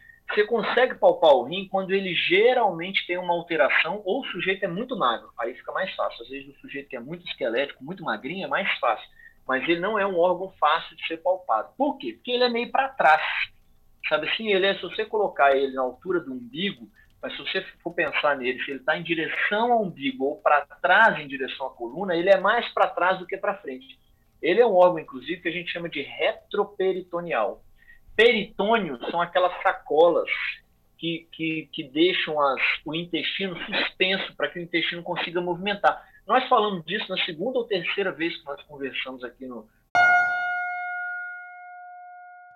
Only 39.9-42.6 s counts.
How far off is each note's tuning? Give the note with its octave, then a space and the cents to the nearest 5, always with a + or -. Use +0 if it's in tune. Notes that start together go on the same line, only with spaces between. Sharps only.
F5 +45